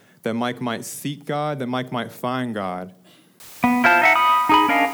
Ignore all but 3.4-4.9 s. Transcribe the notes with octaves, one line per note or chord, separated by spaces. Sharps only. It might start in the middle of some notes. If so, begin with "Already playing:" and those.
B3
E4 F4 C5 A5
D#4 E5 F#5
B5 D#6
D#4 G#4 B5
C#4 D4 A#4 D#5 F5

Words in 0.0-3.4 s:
that Mike might seek God, that Mike might find God.